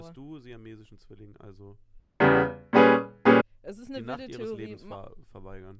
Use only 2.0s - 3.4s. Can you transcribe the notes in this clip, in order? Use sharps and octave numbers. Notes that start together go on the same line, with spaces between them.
E2 C#3 G3 B3
A#2 G3 C#4 G#4 B4
A#2 G3 C#4 G#4 B4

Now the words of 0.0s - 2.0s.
würdest du siamesischen Zwilling also